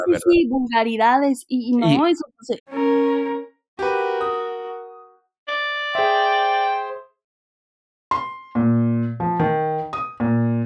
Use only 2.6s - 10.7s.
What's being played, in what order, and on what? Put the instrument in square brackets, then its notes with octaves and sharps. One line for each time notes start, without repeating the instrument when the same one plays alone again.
[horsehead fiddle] C#4 A#4
[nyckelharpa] F#4 A#4 [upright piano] G4 B4
[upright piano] D#6
[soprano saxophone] D5
[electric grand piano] G#4 E5 [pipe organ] C5 [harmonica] G5
[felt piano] C6
A#2
F3
D#3
D#6
A#2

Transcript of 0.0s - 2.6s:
sí, vulgaridades. Y, no, eso pues,